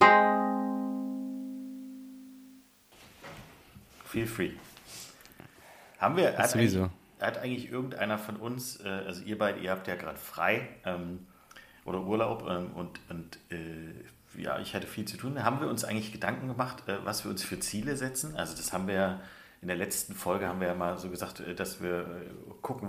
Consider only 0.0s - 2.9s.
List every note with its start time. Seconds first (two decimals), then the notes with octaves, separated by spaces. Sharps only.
0.01 G#3 C4 D#5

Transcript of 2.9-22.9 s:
Feel free. Haben wir, hat eigentlich, hat eigentlich irgendeiner von uns, äh, also ihr beide, ihr habt ja gerade frei ähm, oder Urlaub ähm, und, und äh, ja, ich hatte viel zu tun. Haben wir uns eigentlich Gedanken gemacht, äh, was wir uns für Ziele setzen? Also das haben wir ja in der letzten Folge haben wir ja mal so gesagt, äh, dass wir äh, gucken